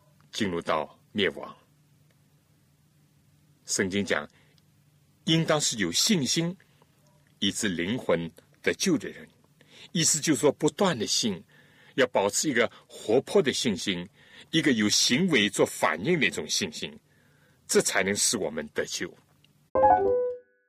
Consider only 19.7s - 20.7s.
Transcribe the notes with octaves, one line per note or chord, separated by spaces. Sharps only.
C5
G#5
F#5
G4
B4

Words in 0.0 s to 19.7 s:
进入到灭亡。圣经讲，应当是有信心，以致灵魂得救的人。意思就是说，不断的信，要保持一个活泼的信心，一个有行为做反应的一种信心，这才能使我们得救。